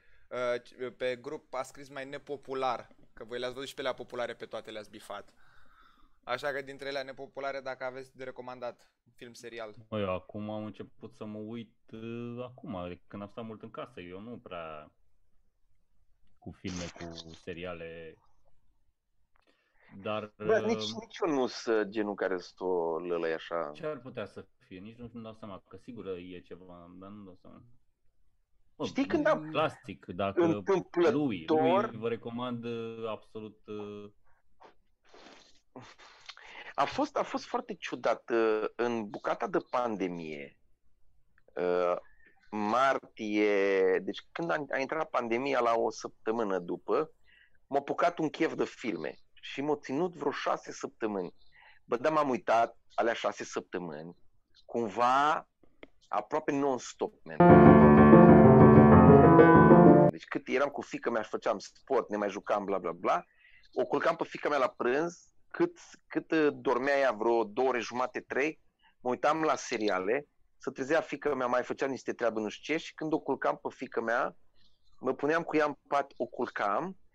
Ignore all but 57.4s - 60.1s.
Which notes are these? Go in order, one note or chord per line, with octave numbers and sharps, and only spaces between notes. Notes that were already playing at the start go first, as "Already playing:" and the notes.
Already playing: F3
D2
D2
D2
D2
F3
D2
C3
D2
D2
F2
C#3
E3
E3
D2
F3
D3